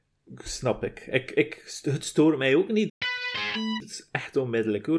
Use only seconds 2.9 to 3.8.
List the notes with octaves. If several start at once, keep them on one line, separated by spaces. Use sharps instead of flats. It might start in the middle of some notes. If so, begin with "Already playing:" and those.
B4
G#4 C5
A3 B5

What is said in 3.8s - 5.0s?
Het is echt onmiddellijk hoor.